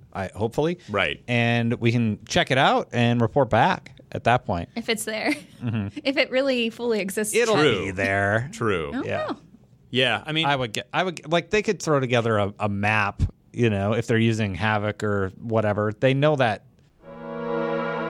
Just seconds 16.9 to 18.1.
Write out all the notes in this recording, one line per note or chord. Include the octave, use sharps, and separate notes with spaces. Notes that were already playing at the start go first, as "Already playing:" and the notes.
E3 A#3 E4 A#4 C#5